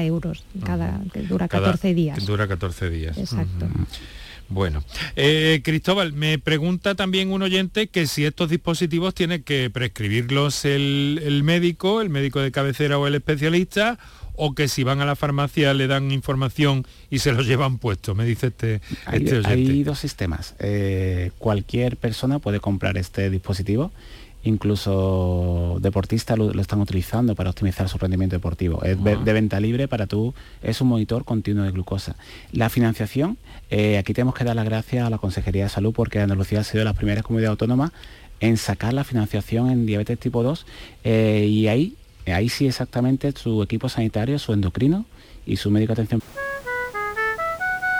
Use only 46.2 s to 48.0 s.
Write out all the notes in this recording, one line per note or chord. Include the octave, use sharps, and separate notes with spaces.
C#5
B4
G#4
A4
E5
F#5
F#5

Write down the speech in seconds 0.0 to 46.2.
euros, cada, que dura 14 días. dura 14 días. Exacto. Bueno, eh, Cristóbal, me pregunta también un oyente que si estos dispositivos tiene que prescribirlos el, el, médico, el médico de cabecera o el especialista, o que si van a la farmacia le dan información y se los llevan puestos, me dice este, hay, este oyente. Hay dos sistemas. Eh, cualquier persona puede comprar este dispositivo incluso deportistas lo, están utilizando para optimizar su rendimiento deportivo. Es de venta libre para tú, es un monitor continuo de glucosa. La financiación, eh, aquí tenemos que dar las gracias a la Consejería de Salud porque Andalucía ha sido la primera comunidad autónoma en sacar la financiación en diabetes tipo 2 eh, y ahí ahí sí exactamente su equipo sanitario, su endocrino y su médico de atención